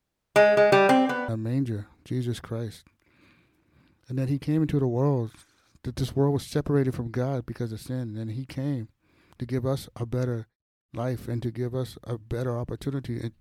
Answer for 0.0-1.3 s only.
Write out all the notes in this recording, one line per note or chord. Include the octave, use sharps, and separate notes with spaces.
G#3
G#3
G3
C4
B3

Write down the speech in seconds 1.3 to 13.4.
a manger, Jesus Christ. And that he came into the world, that this world was separated from God because of sin. And he came to give us a better life and to give us a better opportunity and